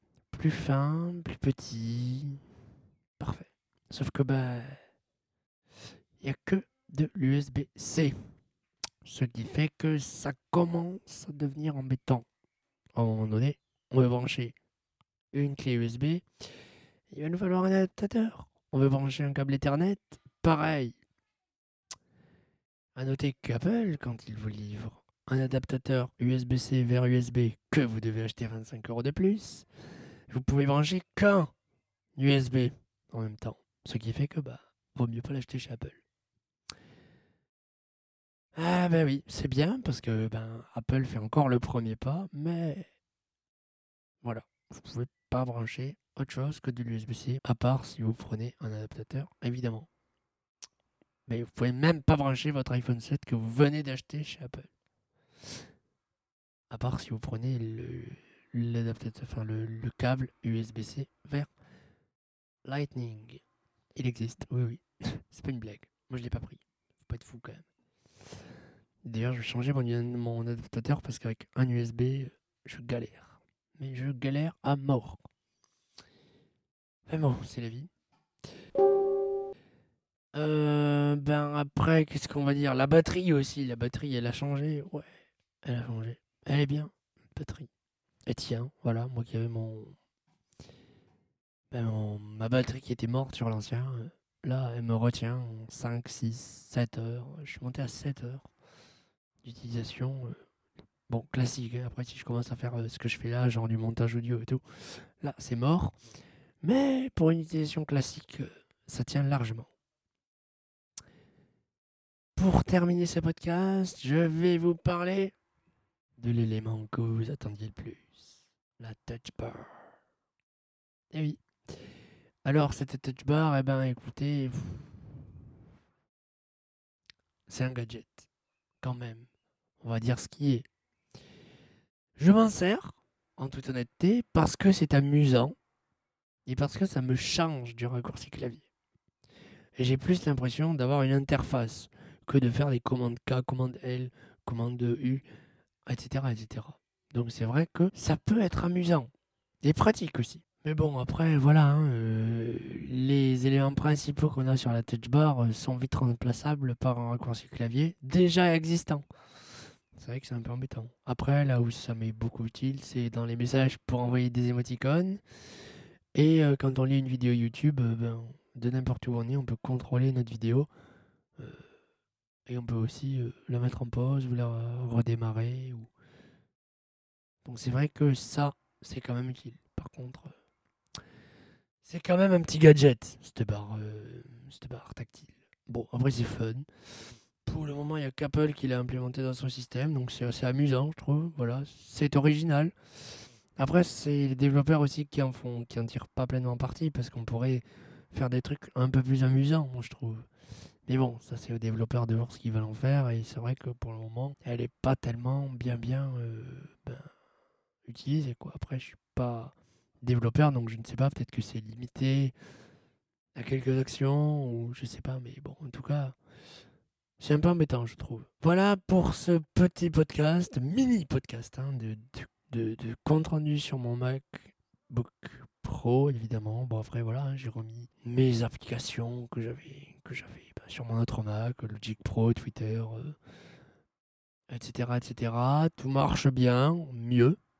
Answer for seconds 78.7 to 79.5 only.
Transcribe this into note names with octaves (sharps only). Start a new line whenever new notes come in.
G4 C#5